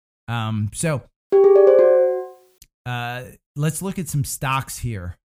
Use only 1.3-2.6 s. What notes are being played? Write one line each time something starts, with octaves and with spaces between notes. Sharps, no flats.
G4
G#4
D5
C5
F#4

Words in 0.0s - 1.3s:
Um, so